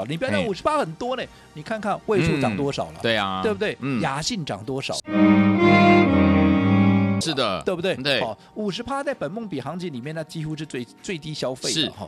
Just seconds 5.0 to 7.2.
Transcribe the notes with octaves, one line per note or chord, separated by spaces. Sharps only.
G#2 G3 D#4
G#2 D#3 G3 F4
F2 D#3 G3 C#4
G#2 G3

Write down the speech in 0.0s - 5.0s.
你不要讲五十趴很多呢，你看看位数涨多少了？对啊，对不对？嗯，雅信涨多少了？